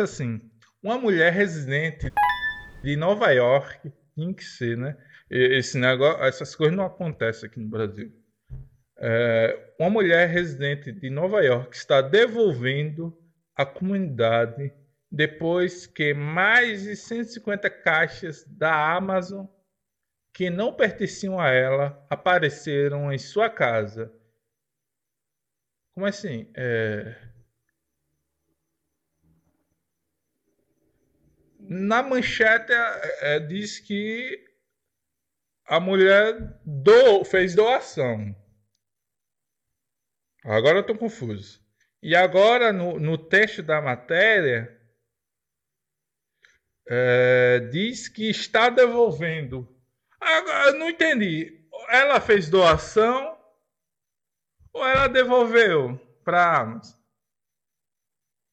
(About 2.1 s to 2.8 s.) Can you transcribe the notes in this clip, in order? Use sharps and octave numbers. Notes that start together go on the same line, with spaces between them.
G#5
B5
A6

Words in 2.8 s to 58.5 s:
de Nova York, tem que ser, né? Esse negócio, essas coisas não acontecem aqui no Brasil é, uma mulher residente de Nova York está devolvendo à comunidade depois que mais de 150 caixas da Amazon que não pertenciam a ela apareceram em sua casa. Como assim? É... Na manchete é, é, diz que a mulher do, fez doação. Agora eu estou confuso. E agora, no, no texto da matéria, é, diz que está devolvendo. Agora, eu não entendi. Ela fez doação ou ela devolveu para a Amazon?